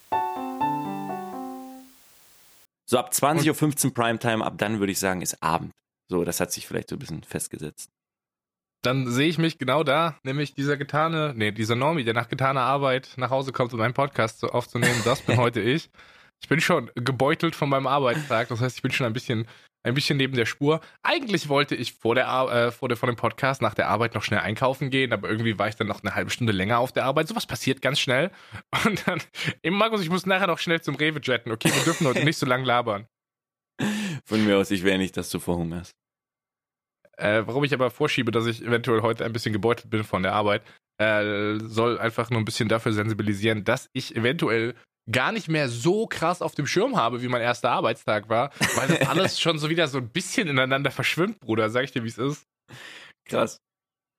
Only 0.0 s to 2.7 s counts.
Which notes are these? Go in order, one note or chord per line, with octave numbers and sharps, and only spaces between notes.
F#4 A5
C4
D3 A5
G3
F#4
C4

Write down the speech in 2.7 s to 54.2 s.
So ab 20.15 Uhr Primetime, ab dann würde ich sagen, ist Abend. So, das hat sich vielleicht so ein bisschen festgesetzt. Dann sehe ich mich genau da, nämlich dieser getane, nee, dieser Normie, der nach getaner Arbeit nach Hause kommt, um einen Podcast aufzunehmen. Das bin heute ich. Ich bin schon gebeutelt von meinem Arbeitstag. Das heißt, ich bin schon ein bisschen, ein bisschen neben der Spur. Eigentlich wollte ich vor der, äh, vor der, vor dem Podcast nach der Arbeit noch schnell einkaufen gehen, aber irgendwie war ich dann noch eine halbe Stunde länger auf der Arbeit. Sowas passiert ganz schnell. Und dann, eben Markus, ich muss nachher noch schnell zum Rewe jetten. Okay, wir dürfen heute nicht so lang labern. Von mir aus, ich wäre nicht, dass du verhungerst. Äh, warum ich aber vorschiebe, dass ich eventuell heute ein bisschen gebeutelt bin von der Arbeit, äh, soll einfach nur ein bisschen dafür sensibilisieren, dass ich eventuell gar nicht mehr so krass auf dem Schirm habe, wie mein erster Arbeitstag war, weil das alles schon so wieder so ein bisschen ineinander verschwimmt, Bruder, sag ich dir, wie es ist. Krass.